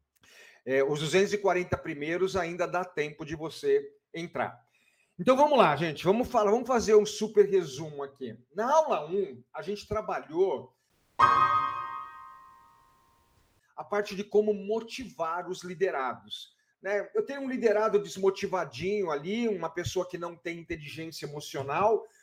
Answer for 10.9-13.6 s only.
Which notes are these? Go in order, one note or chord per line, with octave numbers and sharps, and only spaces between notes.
A#5 C6 C#6 D#6 G6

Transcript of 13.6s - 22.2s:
a parte de como motivar os liderados. Né? Eu tenho um liderado desmotivadinho ali, uma pessoa que não tem inteligência emocional,